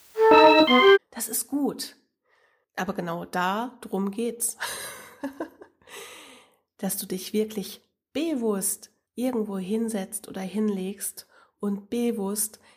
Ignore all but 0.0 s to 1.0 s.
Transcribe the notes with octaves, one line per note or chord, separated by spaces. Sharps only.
A4
D#4 E6
B3 C6
G4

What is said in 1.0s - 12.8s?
Das ist gut. Aber genau da drum geht's. Dass du dich wirklich bewusst irgendwo hinsetzt oder hinlegst und bewusst